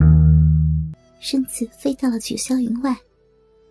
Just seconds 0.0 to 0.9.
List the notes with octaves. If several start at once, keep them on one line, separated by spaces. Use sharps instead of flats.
D#2